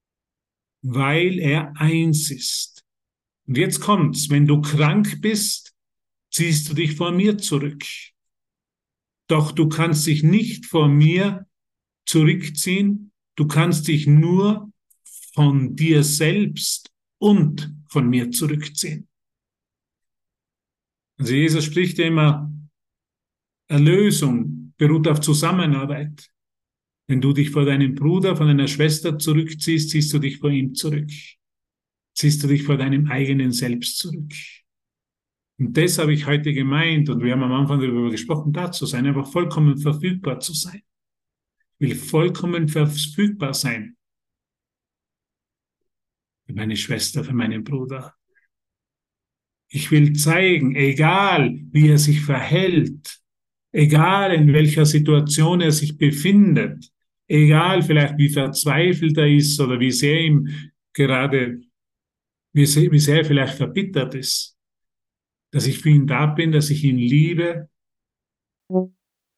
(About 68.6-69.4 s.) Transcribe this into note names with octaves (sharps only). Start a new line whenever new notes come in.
F#3